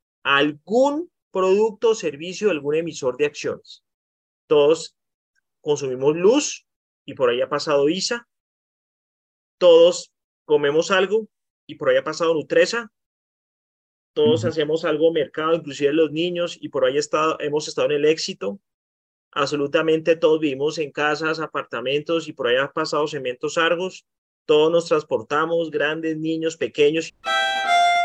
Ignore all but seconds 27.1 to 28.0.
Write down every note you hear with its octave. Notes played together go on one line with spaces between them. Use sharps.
E5 G5
F5